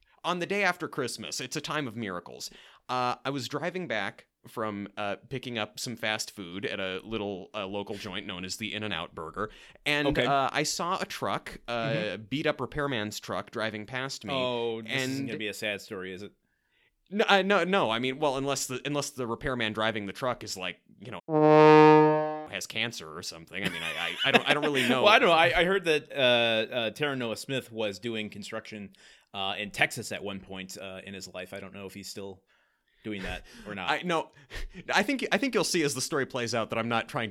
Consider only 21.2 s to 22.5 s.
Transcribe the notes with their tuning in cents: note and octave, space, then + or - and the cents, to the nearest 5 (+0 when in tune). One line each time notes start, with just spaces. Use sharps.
D#3 -25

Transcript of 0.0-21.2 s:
on the day after Christmas, it's a time of miracles. Uh, I was driving back from uh, picking up some fast food at a little uh, local joint known as the In and Out Burger, and Okay. uh, I saw a truck, uh, beat up repairman's truck, driving past me. oh, this isn't gonna be a sad story, is it? No, no, no. I mean, well, unless the unless the repairman driving the truck is like you know